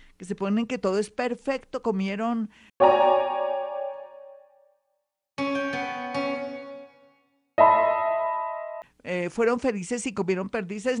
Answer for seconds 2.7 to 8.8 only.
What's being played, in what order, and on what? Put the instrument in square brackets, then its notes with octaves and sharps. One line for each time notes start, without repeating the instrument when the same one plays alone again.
[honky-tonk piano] C#5 D5 G5 G#5 A#5
[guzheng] C#4
G5
B3
C#4
[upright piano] D#5 E5 A5 B5 C6